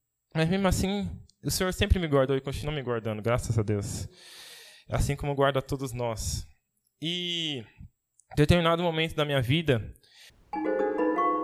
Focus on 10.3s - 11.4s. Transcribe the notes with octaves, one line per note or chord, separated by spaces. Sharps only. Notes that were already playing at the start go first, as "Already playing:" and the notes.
D#4 G#5
F#4 G#4 A4 C5 D#5
D4 G#4 A4 D#6
D#4 B4 D#5 B5
F4 F5 C#6